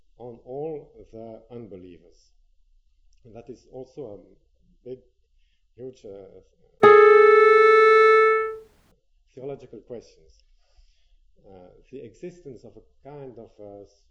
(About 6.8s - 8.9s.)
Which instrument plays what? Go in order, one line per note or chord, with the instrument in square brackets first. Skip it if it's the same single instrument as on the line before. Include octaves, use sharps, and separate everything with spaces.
[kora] G#4 [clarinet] A4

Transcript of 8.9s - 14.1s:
theological questions. Uh, the existence of a kind of uh,